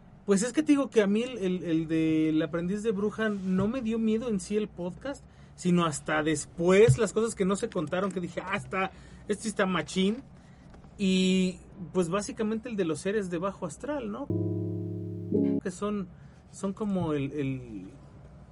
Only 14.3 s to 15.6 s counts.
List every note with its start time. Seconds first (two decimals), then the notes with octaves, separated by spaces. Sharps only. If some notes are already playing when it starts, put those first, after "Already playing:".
Already playing: G#2 F3 G#3 E4
15.32 F3 G#3 C#4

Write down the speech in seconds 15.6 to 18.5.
Que son, son como el,